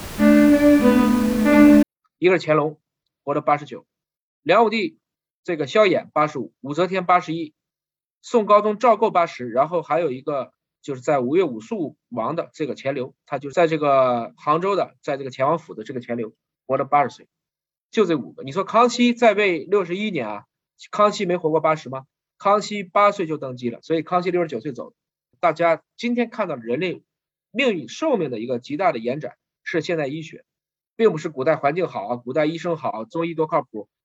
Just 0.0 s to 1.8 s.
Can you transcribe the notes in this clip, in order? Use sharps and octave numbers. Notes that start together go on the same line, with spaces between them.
A3 D4
D4
A3 B3
D4